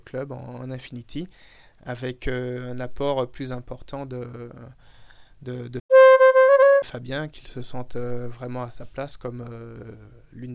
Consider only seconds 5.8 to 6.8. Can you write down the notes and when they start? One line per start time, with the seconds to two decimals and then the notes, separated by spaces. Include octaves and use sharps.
5.91 C5
6.19 C5
6.34 C5
6.49 C#5
6.58 C5
6.62 C#5